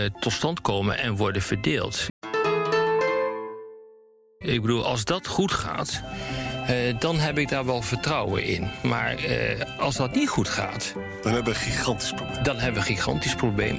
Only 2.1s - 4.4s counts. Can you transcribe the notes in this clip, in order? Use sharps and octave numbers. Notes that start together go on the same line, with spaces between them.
A2
A4
E3 G#4
E3
A4
A2
C5
A2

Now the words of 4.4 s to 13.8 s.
Ik bedoel, als dat goed gaat, dan heb ik daar wel vertrouwen in. Maar als dat niet goed gaat. Dan hebben we een gigantisch probleem. Dan hebben we een gigantisch probleem.